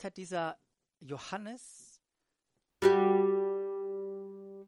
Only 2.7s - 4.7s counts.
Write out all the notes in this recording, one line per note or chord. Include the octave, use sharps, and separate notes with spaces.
G3 F#4 G4